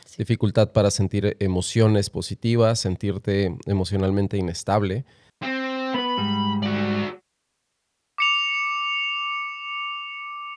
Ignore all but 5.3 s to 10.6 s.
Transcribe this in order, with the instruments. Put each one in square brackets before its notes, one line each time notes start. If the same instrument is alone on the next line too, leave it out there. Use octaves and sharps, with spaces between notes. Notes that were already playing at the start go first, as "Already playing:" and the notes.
[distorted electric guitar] C4
[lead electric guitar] B3 B4 [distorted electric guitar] B5
[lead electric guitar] G#2 G3
[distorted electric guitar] F#4 D5
[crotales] D6 C#7 F7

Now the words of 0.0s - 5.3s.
dificultad para sentir emociones positivas, sentirte emocionalmente inestable,